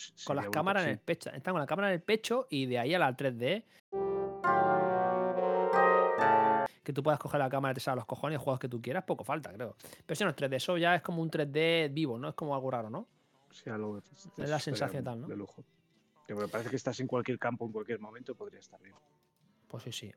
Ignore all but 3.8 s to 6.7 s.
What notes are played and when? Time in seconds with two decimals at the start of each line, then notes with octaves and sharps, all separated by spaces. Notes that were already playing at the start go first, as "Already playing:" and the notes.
3.93 C2 F2 G3 G4
4.44 A2 D#3 F#3 F4 G4
4.87 B2 F#4
5.34 F#3 A4 A#4 C5
5.73 F#3 G4 D#5
6.18 A2 C#3 A5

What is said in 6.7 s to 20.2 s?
que tú puedas coger la cámara y te salga los cojones y juegos que tú quieras, poco falta, creo. Pero si no es 3D, eso ya es como un 3D vivo, ¿no? Es como algo raro, ¿no? Sí, algo- la sensación tal, ¿no? De lujo. Que me parece que estás en cualquier campo, en cualquier momento, podría estar bien. Pues sí, sí.